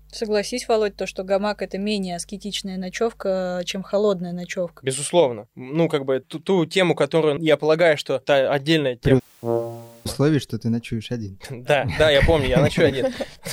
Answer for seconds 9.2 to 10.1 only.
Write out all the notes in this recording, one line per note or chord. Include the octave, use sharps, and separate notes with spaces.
A#2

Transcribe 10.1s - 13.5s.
условии, что ты ночуешь один. Да, да, я помню, я ночую один.